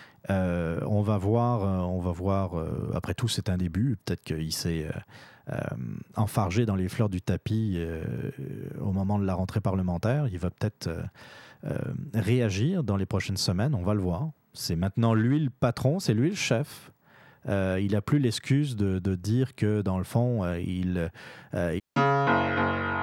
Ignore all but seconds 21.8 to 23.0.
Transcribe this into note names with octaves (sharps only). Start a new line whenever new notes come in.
C#3
F#1
F#1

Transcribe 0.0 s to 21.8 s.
Euh, on va voir, euh, on va voir. Euh, après tout, c'est un début. Peut-être qu'il s'est enfargé dans les fleurs du tapis au moment de la rentrée parlementaire. Il va peut-être réagir dans les prochaines semaines. On va le voir. C'est maintenant lui le patron, c'est lui le chef. il n'a plus l'excuse de, dire que, dans le fond, il,